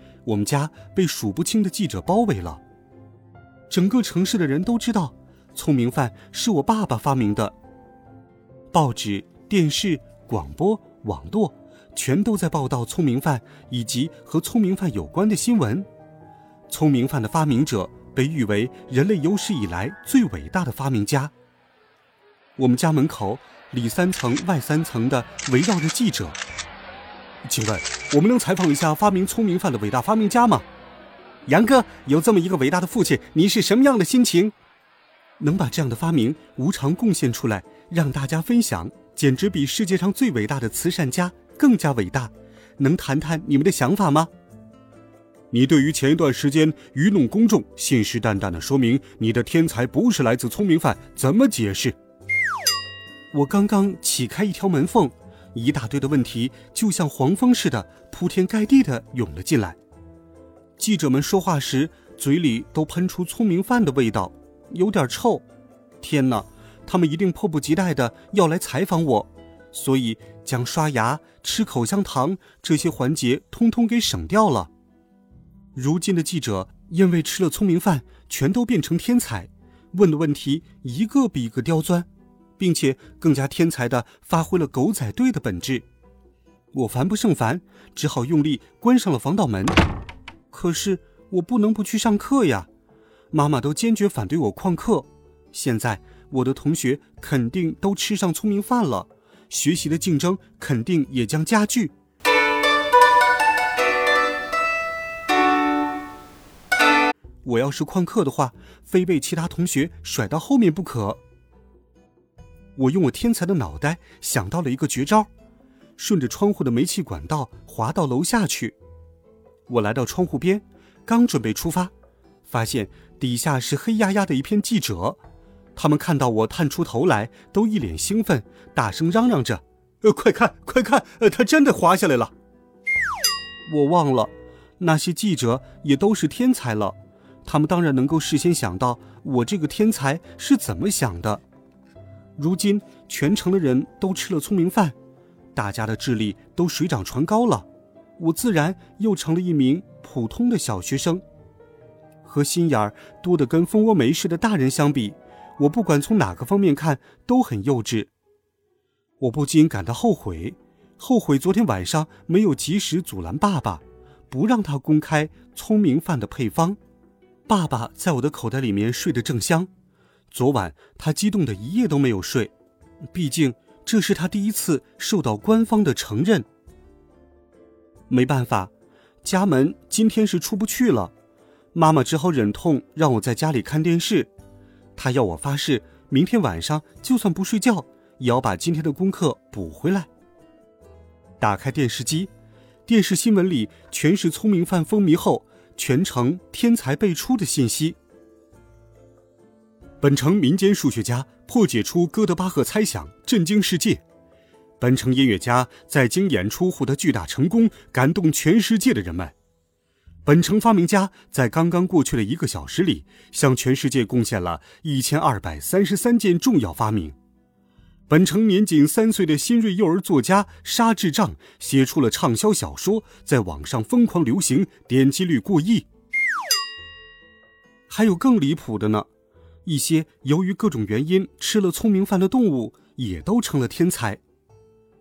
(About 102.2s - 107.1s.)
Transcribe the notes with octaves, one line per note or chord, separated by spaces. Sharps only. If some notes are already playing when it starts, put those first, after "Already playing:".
D4 A4 B4
D5
B4
D5
F#5
A5
F#5
B3 D4 F#4 E5
D5
E5
E5
D4 F#4 A4
F#5
B3 D4 A4 E5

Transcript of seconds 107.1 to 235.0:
我要是旷课的话，非被其他同学甩到后面不可。我用我天才的脑袋想到了一个绝招，顺着窗户的煤气管道滑到楼下去。我来到窗户边，刚准备出发，发现底下是黑压压的一片记者。他们看到我探出头来，都一脸兴奋，大声嚷嚷着：“呃，快看，快看，呃，他真的滑下来了！”我忘了，那些记者也都是天才了。他们当然能够事先想到我这个天才是怎么想的。如今全城的人都吃了聪明饭，大家的智力都水涨船高了，我自然又成了一名普通的小学生。和心眼儿多得跟蜂窝煤似的大人相比，我不管从哪个方面看都很幼稚。我不禁感到后悔，后悔昨天晚上没有及时阻拦爸爸，不让他公开聪明饭的配方。爸爸在我的口袋里面睡得正香，昨晚他激动的一夜都没有睡，毕竟这是他第一次受到官方的承认。没办法，家门今天是出不去了，妈妈只好忍痛让我在家里看电视。她要我发誓，明天晚上就算不睡觉，也要把今天的功课补回来。打开电视机，电视新闻里全是聪明饭风靡后。全城天才辈出的信息。本城民间数学家破解出哥德巴赫猜想，震惊世界。本城音乐家在京演出获得巨大成功，感动全世界的人们。本城发明家在刚刚过去的一个小时里，向全世界贡献了一千二百三十三件重要发明。本城年仅三岁的新锐幼儿作家沙智障写出了畅销小说，在网上疯狂流行，点击率过亿。还有更离谱的呢，一些由于各种原因吃了聪明饭的动物也都成了天才。